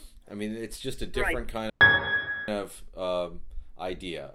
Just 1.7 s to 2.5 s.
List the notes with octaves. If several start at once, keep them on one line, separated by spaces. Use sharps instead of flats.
G#6